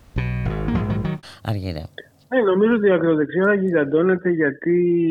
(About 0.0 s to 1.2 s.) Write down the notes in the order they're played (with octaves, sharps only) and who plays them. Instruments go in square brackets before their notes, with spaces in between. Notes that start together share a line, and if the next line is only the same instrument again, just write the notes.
[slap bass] B1 B2
G#1 G#2
A#3
A#1 G#2 F3 G#3
D#3 F#3
D#3 F#3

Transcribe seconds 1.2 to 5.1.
Αργυρέ. Ε, νομίζω ότι η ακροδεξιά γιγαντώνεται γιατί